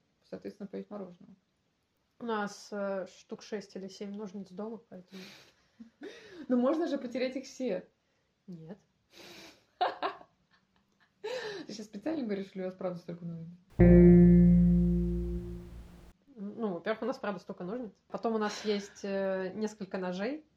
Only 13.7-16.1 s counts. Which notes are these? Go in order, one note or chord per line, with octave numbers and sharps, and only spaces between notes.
A#1 F3